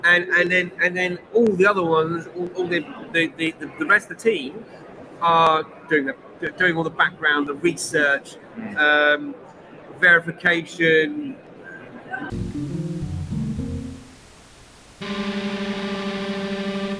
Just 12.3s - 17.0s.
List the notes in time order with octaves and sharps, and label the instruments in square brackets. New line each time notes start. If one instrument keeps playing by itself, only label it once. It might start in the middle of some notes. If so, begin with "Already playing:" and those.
[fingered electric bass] G#1 F#2 A#2
C#3 D4
D#3 F3
F#1 F2 D3
C2 D#3 A3 A#3
F1 E2 A#3 C4
[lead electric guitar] G3 G#3